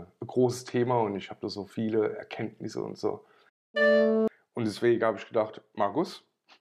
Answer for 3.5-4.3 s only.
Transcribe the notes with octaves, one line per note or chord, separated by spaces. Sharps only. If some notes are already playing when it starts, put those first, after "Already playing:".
A3 D5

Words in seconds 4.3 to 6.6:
Und deswegen habe ich gedacht, Markus,